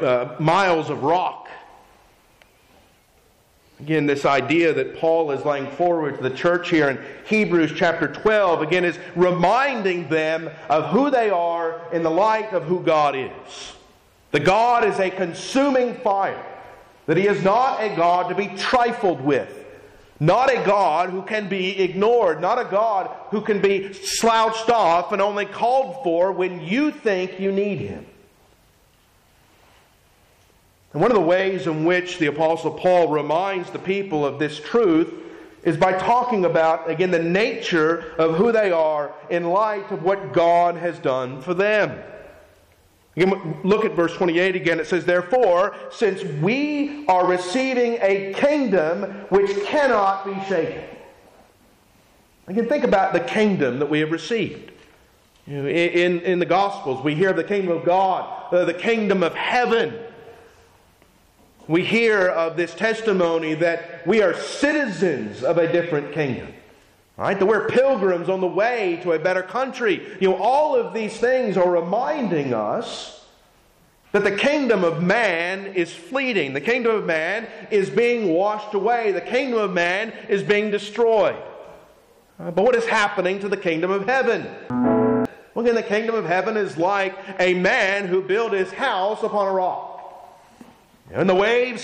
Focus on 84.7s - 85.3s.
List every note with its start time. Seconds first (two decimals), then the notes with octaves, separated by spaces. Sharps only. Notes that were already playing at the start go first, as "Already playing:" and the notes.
Already playing: B2
84.84 A3 C#4 E4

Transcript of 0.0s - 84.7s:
uh, miles of rock. Again, this idea that Paul is laying forward to the church here in Hebrews chapter 12, again, is reminding them of who they are in the light of who God is. The God is a consuming fire, that He is not a God to be trifled with. Not a God who can be ignored. Not a God who can be slouched off and only called for when you think you need Him. And one of the ways in which the Apostle Paul reminds the people of this truth is by talking about, again, the nature of who they are in light of what God has done for them. Again, look at verse 28 again. It says, Therefore, since we are receiving a kingdom which cannot be shaken. Again, think about the kingdom that we have received. You know, in, in the Gospels, we hear of the kingdom of God, uh, the kingdom of heaven. We hear of this testimony that we are citizens of a different kingdom. Right? That we're pilgrims on the way to a better country. You know, all of these things are reminding us that the kingdom of man is fleeting. The kingdom of man is being washed away. The kingdom of man is being destroyed. But what is happening to the kingdom of heaven?